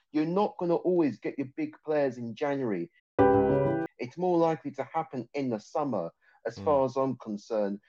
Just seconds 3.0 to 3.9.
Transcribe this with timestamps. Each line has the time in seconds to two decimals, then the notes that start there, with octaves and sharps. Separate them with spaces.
3.19 C#2 G4 B4
3.34 C#2
3.49 C#3
3.65 E3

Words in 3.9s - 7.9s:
It's more likely to happen in the summer, as Mm. far as I'm concerned.